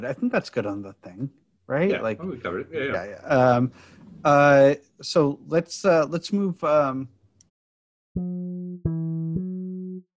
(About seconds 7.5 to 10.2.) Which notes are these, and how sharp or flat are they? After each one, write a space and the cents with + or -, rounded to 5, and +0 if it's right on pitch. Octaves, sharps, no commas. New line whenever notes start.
F3 +45
E3 -20
F#3 -5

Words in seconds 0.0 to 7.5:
I think that's good on the thing, right? Yeah, like oh, we covered it. Yeah, yeah. yeah, yeah. Um, uh, so let's uh, let's move um,